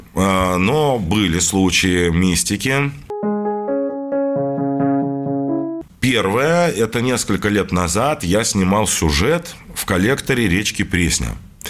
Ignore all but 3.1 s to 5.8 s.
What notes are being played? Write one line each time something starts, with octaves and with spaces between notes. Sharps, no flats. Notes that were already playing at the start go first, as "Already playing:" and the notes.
Already playing: G#4
G#3
G#4
C#4
C#4
C#4
C#3
C#3
C#3
C#3
C#3
E4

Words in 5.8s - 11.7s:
Первое, это несколько лет назад я снимал сюжет в коллекторе речки Пресня.